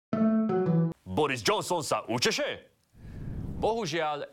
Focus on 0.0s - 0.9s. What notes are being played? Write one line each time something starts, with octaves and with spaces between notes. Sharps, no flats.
A3
F#3
E3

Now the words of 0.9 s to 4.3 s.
Boris Johnson sa učeše? Bohužiaľ,